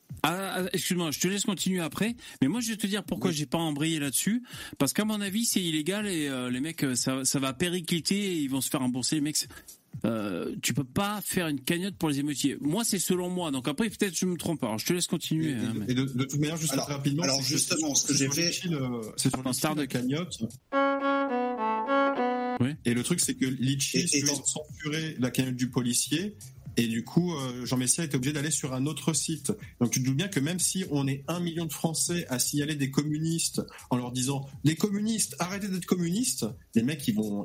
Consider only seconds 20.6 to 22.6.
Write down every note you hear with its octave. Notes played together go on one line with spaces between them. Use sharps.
C#4
C#4
B3
A3
C#4
B3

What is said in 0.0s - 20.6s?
Ah, ah, excuse-moi, je te laisse continuer après. Mais moi, je vais te dire pourquoi j'ai pas embrayé là-dessus. Parce qu'à mon avis, c'est illégal et euh, les mecs, euh, ça, ça va péricliter et ils vont se faire rembourser. Les mecs, euh, tu peux pas faire une cagnotte pour les émeutiers. Moi, c'est selon moi. Donc après, peut-être je me trompe. Alors, je te laisse continuer. hein, mais- Et de, de toute manière, juste Alors- très rapidement. alors justement, ce que j'ai fait- C'est sur Litchi, la cagnotte.